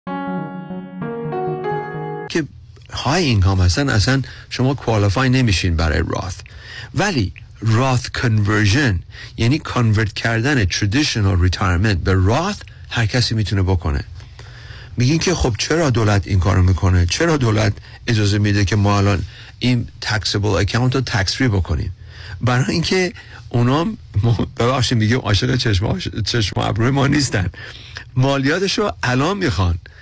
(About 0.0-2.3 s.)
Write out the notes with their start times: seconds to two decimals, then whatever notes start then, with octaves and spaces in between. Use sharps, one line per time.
0.07 F#3 C#4
0.27 F#3
0.38 D#3
0.70 F#3
1.01 D#3 A#3
1.25 D#3
1.32 F#4
1.47 D#3
1.64 G#4
1.71 D#3
1.94 D#3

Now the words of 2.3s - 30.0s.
که های اینکام هستن اصلا شما qualify نمیشین برای Roth ولی Roth conversion یعنی convert کردن traditional retirement به Roth هر کسی می‌تونه بکنه. میگین که خب چرا دولت این کارو می‌کنه؟ چرا دولت اجازه میده که ما الان این taxable account رو tax free بکنیم؟ برای اینکه اونا ببخشید میگیم عاشق چشم چشم ابروی ما نیستن. مالیاتش رو الان می‌خوان.